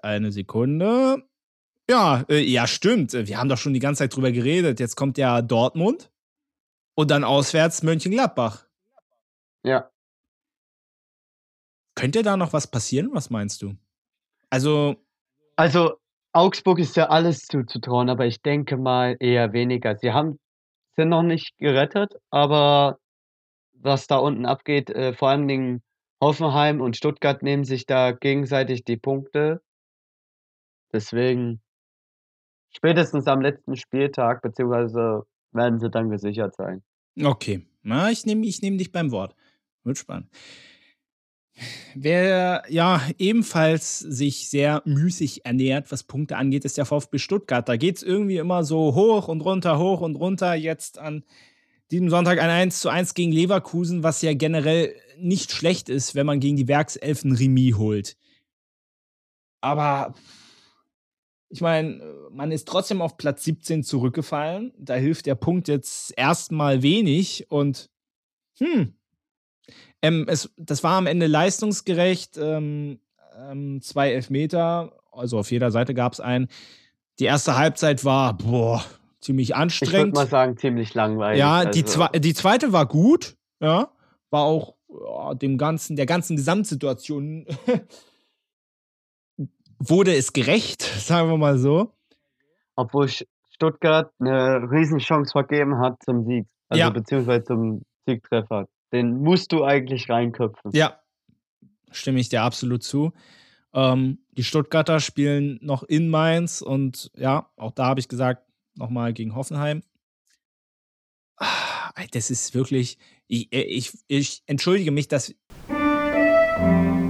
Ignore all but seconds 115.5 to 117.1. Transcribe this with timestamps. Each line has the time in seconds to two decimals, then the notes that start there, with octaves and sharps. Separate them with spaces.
115.72 D4
116.16 E5
116.57 F2 G3